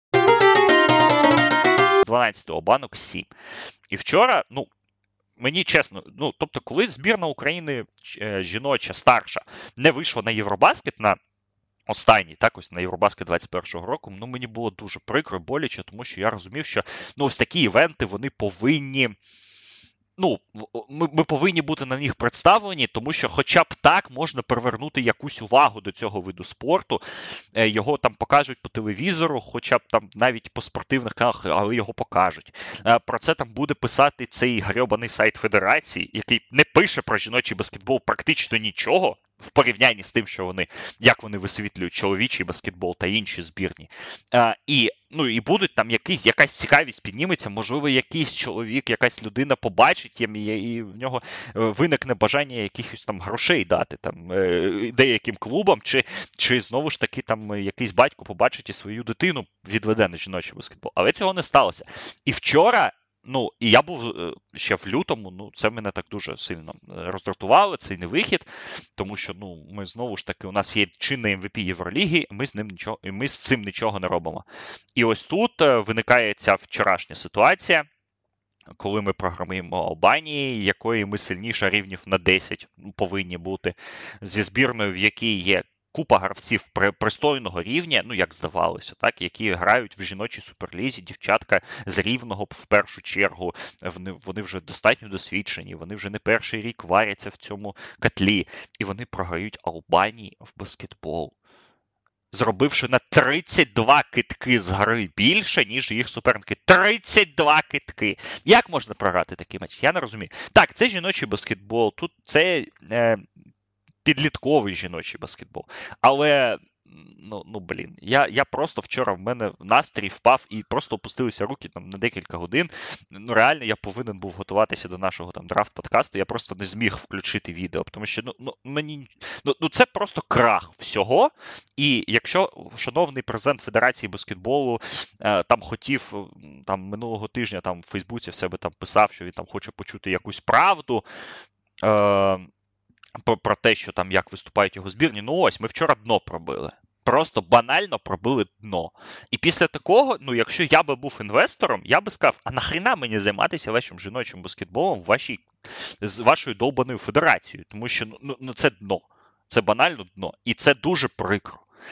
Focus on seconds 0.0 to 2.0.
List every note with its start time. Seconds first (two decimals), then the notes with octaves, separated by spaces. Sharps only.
0.14 F4 G4
0.27 G#4 A#4
0.40 G4 A4
0.55 F#4 G#4
0.69 D#4 F4
0.89 D#4 F4
1.00 F4
1.09 D4 E4
1.23 C#4 D#4
1.31 E4
1.37 D#4 F4
1.51 D#4 F4
1.64 E4 F#4
1.78 F4 G4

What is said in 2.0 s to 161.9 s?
12 Албанок 7. І вчора, ну. Мені чесно, ну тобто, коли збірна України е, жіноча старша не вийшла на Євробаскет на Останній так ось на Євробаскет 21-го року, ну мені було дуже прикро, боляче, тому що я розумів, що ну ось такі івенти вони повинні ну, ми ми повинні бути на них представлені, тому що, хоча б так можна привернути якусь увагу до цього виду спорту. Е, його там покажуть по телевізору, хоча б там навіть по спортивних каналах, але його покажуть. Е, про це там буде писати цей грьобаний сайт Федерації, який не пише про жіночий баскетбол практично нічого в порівнянні з тим, що вони як вони висвітлюють чоловічий баскетбол та інші збірні. А, І ну, і будуть там якийсь, якась цікавість підніметься, можливо, якийсь чоловік, якась людина побачить їм, і в нього е, виникне бажання якихось там грошей дати там е, деяким клубам, чи чи знову ж таки там якийсь батько побачить і свою дитину відведе на жіночий баскетбол. Але цього не сталося. І вчора. Ну, і я був е, ще в лютому, ну, це мене так дуже сильно е, роздратувало, цей невихід, тому що ну, ми знову ж таки, у нас є чинний МВП Євроліги, ми з ним нічого, і ми з цим нічого не робимо. І ось тут е, виникає ця вчорашня ситуація. Коли ми програмуємо Албанії, якої ми сильніше рівнів на 10 повинні бути, зі збірною, в якій є купа гравців пристойного рівня, ну як здавалося, так, які грають в жіночій суперлізі, дівчатка з рівного в першу чергу. Вони вони вже достатньо досвідчені, вони вже не перший рік варяться в цьому котлі, і вони програють Албанії в баскетбол. Зробивши на 32 китки з гри більше, ніж їх суперники. 32 китки. Як можна програти такий матч? Я не розумію. Так, це жіночий баскетбол, тут це е, підлітковий жіночий баскетбол. Але. Ну, ну блін, я я просто вчора в мене настрій впав і просто опустилися руки там на декілька годин. Ну, реально, я повинен був готуватися до нашого там драфт-подкасту. Я просто не зміг включити відео, тому що ну, ну мені ну, ну це просто крах всього. І якщо шановний президент Федерації баскетболу е, там хотів там минулого тижня там в Фейсбуці в себе там писав, що він там хоче почути якусь правду. Е, про, про те, що там як виступають його збірні. Ну ось ми вчора дно пробили. Просто банально пробили дно. І після такого, ну якщо я би був інвестором, я би сказав, а нахрена мені займатися вашим жіночим баскетболом в вашій, з вашою довбаною федерацією? Тому що ну, ну, ну це дно. Це банально дно. І це дуже прикро.